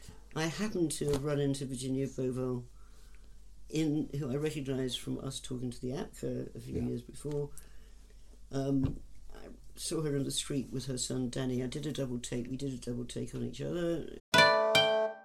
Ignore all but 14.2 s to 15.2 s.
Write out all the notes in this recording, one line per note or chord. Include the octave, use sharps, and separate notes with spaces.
A3 B4 D5
G5